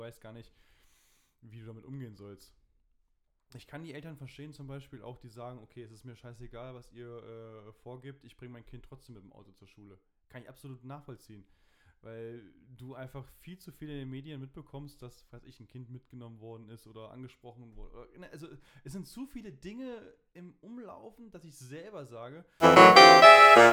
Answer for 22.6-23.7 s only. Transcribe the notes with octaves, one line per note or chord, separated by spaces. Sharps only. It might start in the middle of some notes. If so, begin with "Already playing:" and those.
F2 E3
A2 D#3 E3 F#3
D3 E3 C4 F4 G4
G#4 D5 E5
A#2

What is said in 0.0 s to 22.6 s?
weißt gar nicht, wie du damit umgehen sollst. Ich kann die Eltern verstehen zum Beispiel auch, die sagen, okay, es ist mir scheißegal, was ihr äh, vorgibt, ich bringe mein Kind trotzdem mit dem Auto zur Schule. Kann ich absolut nachvollziehen. Weil du einfach viel zu viel in den Medien mitbekommst, dass, weiß ich, ein Kind mitgenommen worden ist oder angesprochen wurde. Ne, Also es sind zu viele Dinge im Umlaufen, dass ich selber sage,